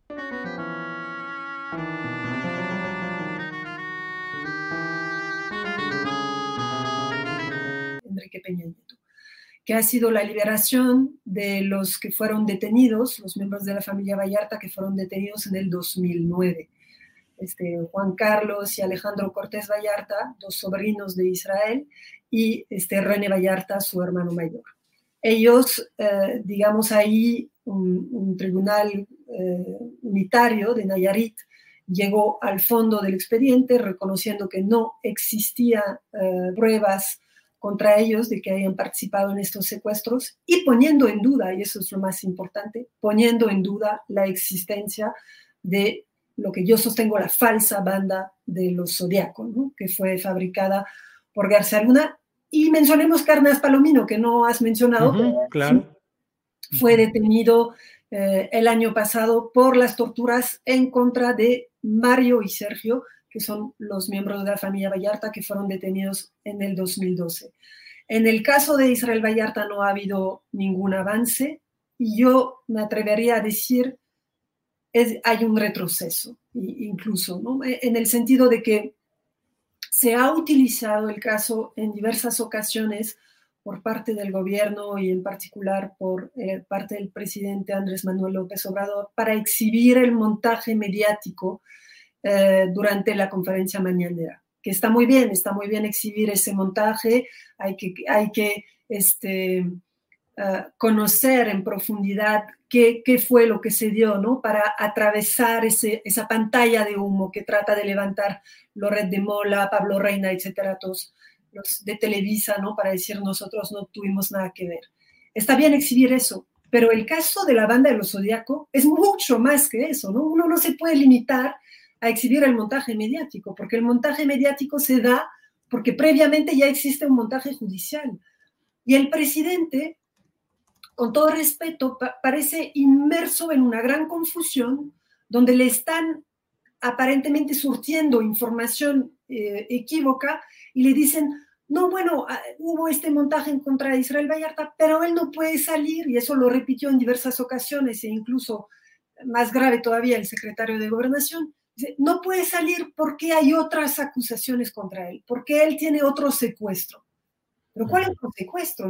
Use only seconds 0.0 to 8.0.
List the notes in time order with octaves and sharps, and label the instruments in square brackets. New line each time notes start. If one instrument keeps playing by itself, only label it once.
[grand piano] D4
[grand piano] C#4 [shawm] F#4
[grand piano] B3 [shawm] F#4
[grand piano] F3 [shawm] G4
[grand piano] E3 [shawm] C#4
[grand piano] E3
[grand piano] D#3 [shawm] D4
[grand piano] B2
B2
C3
F3
F#3
G3
F#3
F3
D#3
[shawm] D#4
F#4
F4
F#4
[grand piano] D3
[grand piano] D#3 [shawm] G4
[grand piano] E3
[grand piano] G#3 [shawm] F#4
[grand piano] G3 [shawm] F4
[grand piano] D3 [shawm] F#4
[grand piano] C#3 [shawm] G4
[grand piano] C#3 [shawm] G#4
[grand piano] B2 [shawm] G#4
[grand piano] C3
[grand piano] C3 [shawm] G#4
[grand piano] C#3
[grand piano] D3 [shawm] A#4
[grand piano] D#3 [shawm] F4
[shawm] E4
[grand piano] C#3 [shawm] D#4
[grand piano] C#3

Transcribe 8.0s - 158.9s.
Enrique Peña Nieto, que ha sido la liberación de los que fueron detenidos, los miembros de la familia Vallarta que fueron detenidos en el 2009. Este, Juan Carlos y Alejandro Cortés Vallarta, dos sobrinos de Israel, y este, René Vallarta, su hermano mayor. Ellos, eh, digamos ahí, un, un tribunal eh, unitario de Nayarit llegó al fondo del expediente reconociendo que no existía eh, pruebas contra ellos de que hayan participado en estos secuestros y poniendo en duda, y eso es lo más importante, poniendo en duda la existencia de lo que yo sostengo la falsa banda de los Zodiaco, ¿no? que fue fabricada por García Luna. Y mencionemos Carnas Palomino, que no has mencionado. Uh -huh, claro. Fue detenido eh, el año pasado por las torturas en contra de Mario y Sergio, que son los miembros de la familia Vallarta que fueron detenidos en el 2012. En el caso de Israel Vallarta no ha habido ningún avance y yo me atrevería a decir hay un retroceso incluso, ¿no? en el sentido de que se ha utilizado el caso en diversas ocasiones por parte del gobierno y en particular por eh, parte del presidente Andrés Manuel López Obrador para exhibir el montaje mediático eh, durante la conferencia mañanera, que está muy bien, está muy bien exhibir ese montaje, hay que, hay que este, uh, conocer en profundidad qué, qué, fue lo que se dio, ¿no? Para atravesar ese, esa pantalla de humo que trata de levantar Loret de Mola, Pablo Reina, etcétera, todos los de Televisa, ¿no? Para decir nosotros no tuvimos nada que ver. Está bien exhibir eso, pero el caso de la banda de los Zodíaco es mucho más que eso, ¿no? Uno no se puede limitar a exhibir el montaje mediático, porque el montaje mediático se da porque previamente ya existe un montaje judicial. Y el presidente, con todo respeto, pa parece inmerso en una gran confusión donde le están aparentemente surtiendo información eh, equívoca y le dicen, no, bueno, ah, hubo este montaje en contra de Israel Vallarta, pero él no puede salir, y eso lo repitió en diversas ocasiones, e incluso más grave todavía el secretario de Gobernación, no puede salir porque hay otras acusaciones contra él, porque él tiene otro secuestro. Pero ¿cuál es otro secuestro?